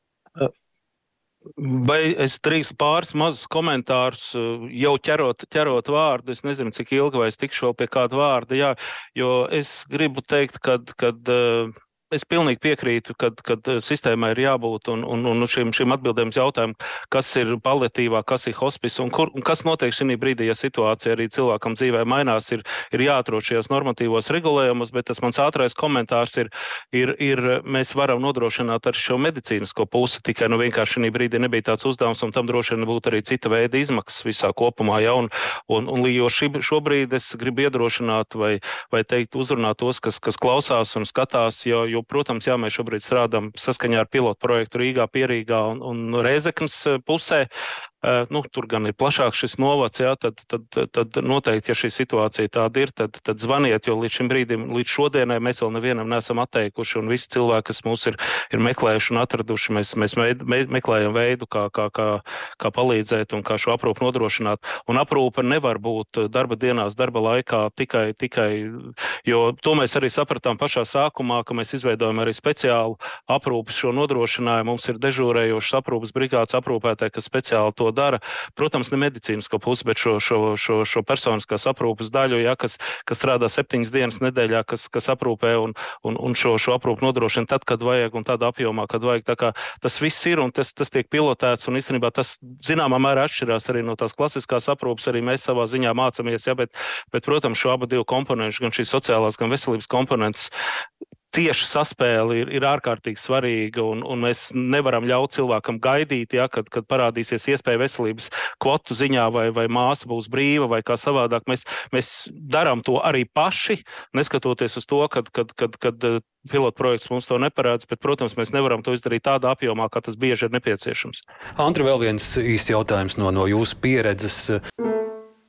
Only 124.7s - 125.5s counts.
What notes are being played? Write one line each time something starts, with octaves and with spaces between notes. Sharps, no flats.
A#3
A3